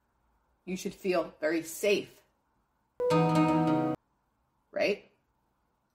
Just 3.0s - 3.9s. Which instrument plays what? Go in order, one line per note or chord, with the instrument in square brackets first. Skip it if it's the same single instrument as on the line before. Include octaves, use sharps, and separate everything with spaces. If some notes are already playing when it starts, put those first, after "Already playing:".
Already playing: [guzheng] B4
E2 D#4
E3
D#4
E2
C#3